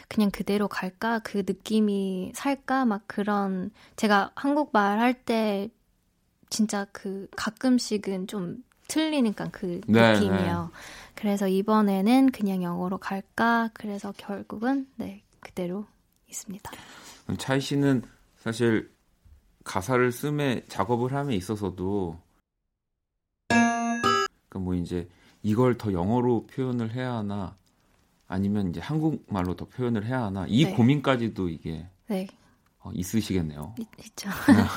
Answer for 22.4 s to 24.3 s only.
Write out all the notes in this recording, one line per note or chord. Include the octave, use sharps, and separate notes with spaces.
A#3 G#6 E7
G4 D#6 E6 F#7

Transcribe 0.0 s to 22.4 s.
그냥 그대로 갈까? 그 느낌이 살까? 막 그런, 제가 한국말 할때 진짜 그 가끔씩은 좀 틀리니까 그 네, 느낌이요. 그래서 이번에는 그냥 영어로 갈까? 그래서 결국은 네 그대로 있습니다. 차이 씨는 사실 가사를 쓰에 작업을 함에 있어서도